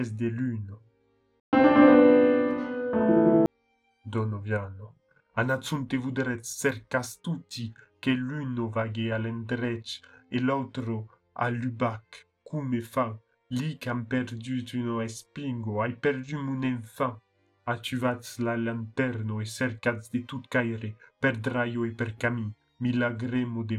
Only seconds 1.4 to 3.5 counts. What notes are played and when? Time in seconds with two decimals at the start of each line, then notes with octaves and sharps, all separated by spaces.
1.53 C4
1.64 D4
1.76 C4
1.87 B3
2.93 A3
3.08 E3
3.25 E3